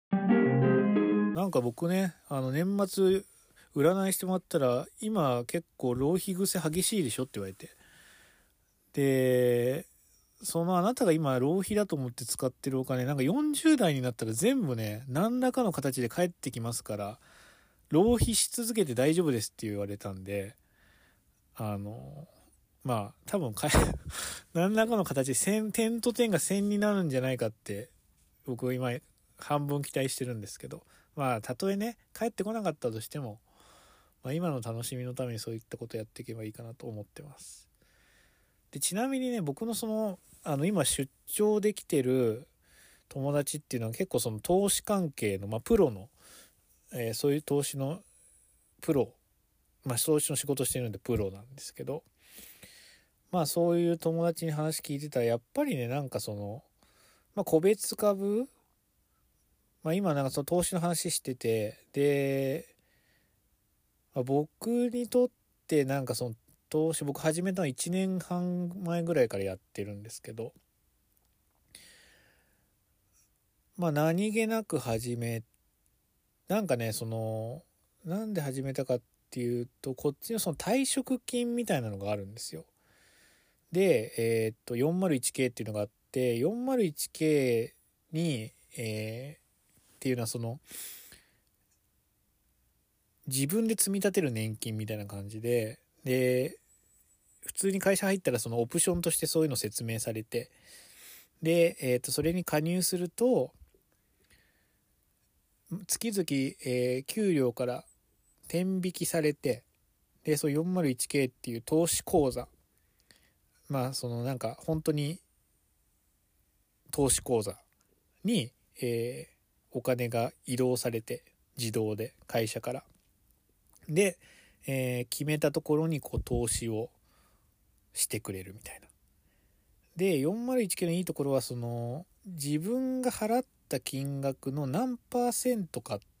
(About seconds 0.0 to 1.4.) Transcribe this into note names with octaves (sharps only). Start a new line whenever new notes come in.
G3
A#3 C#4 G4 A#4
C3
F3 G#3 C4 G4
G#3
D#4 G#4
G#3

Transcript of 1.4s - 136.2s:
なんか僕ね、あの年末占いしてもらったら、今結構浪費癖激しいでしょって言われて。で、そのあなたが今浪費だと思って使ってるお金、なんか40代になったら全部ね、何らかの形で返ってきますから、浪費し続けて大丈夫ですって言われたんで、あの、まあ、多分か、何らかの形で線、点と点が線になるんじゃないかって、僕は今、半分期待してるんですけど、まあ、たとえね、帰ってこなかったとしても、まあ、今の楽しみのためにそういったことやっていけばいいかなと思ってます。で、ちなみにね、僕のその、あの、今出張できてる友達っていうのは結構その投資関係の、まあ、プロの、えー、そういう投資のプロ、まあ、投資の仕事してるんでプロなんですけど、まあ、そういう友達に話聞いてたら、やっぱりね、なんかその、まあ、個別株まあ、今なんかその投資の話してて、で、まあ、僕にとってなんかその 投資、僕始めたの1年半前ぐらいからやってるんですけど、まあ何気なく始め、なんかね、その、なんで始めたかっていうと、こっちのその退職金みたいなのがあるんですよ。で、えー、っと、401K っていうのがあって、401K に、えー、っていうのはその、自分で積み立てる年金みたいな感じで、で、普通に会社入ったらそのオプションとしてそういうの説明されて、で、えっ、ー、と、それに加入すると、月々、えー、給料から転引きされて、で、そう 401K っていう投資口座、まあ、そのなんか本当に投資口座に、えー、お金が移動されて、自動で会社から。で、えー、決めたところにこう投資をしてくれるみたいな。で、401系のいいところは、その、自分が払った金額の何パーセントか、